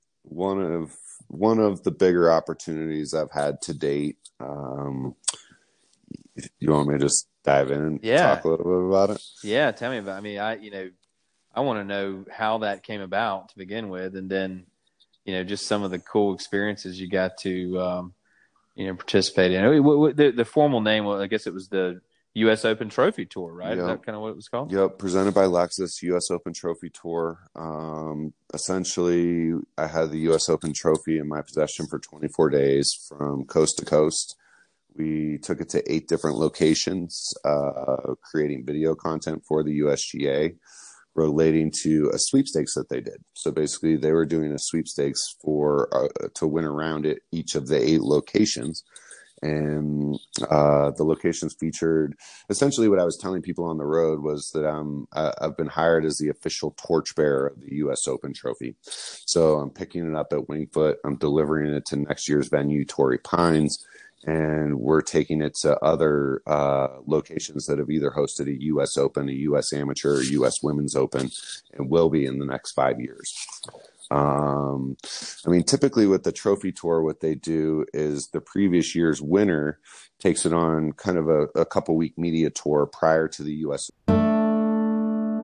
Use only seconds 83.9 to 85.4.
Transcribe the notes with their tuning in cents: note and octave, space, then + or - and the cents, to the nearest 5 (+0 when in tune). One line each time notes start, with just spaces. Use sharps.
A3 +0 D4 +0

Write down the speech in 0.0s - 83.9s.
one of one of the bigger opportunities I've had to date. Um, you want me to just dive in and Yeah. talk a little bit about it? Yeah, tell me about. I mean, I you know, I want to know how that came about to begin with, and then you know, just some of the cool experiences you got to um, you know participate in. I mean, what, what, the, the formal name, well, I guess it was the U.S. Open Trophy Tour, right? Is that kind of what it was called? Yep, presented by Lexus U.S. Open Trophy Tour. Um, essentially, I had the U.S. Open Trophy in my possession for 24 days from coast to coast. We took it to eight different locations, uh, creating video content for the USGA relating to a sweepstakes that they did. So basically, they were doing a sweepstakes for uh, to win around it each of the eight locations. And uh, the locations featured essentially what I was telling people on the road was that I'm I- I've been hired as the official torchbearer of the U.S. Open Trophy. So I'm picking it up at Winged Foot. I'm delivering it to next year's venue, Torrey Pines, and we're taking it to other uh, locations that have either hosted a U.S. Open, a U.S. Amateur, or U.S. Women's Open, and will be in the next five years. Um, I mean, typically with the trophy tour, what they do is the previous year's winner takes it on kind of a, a couple week media tour prior to the U.S.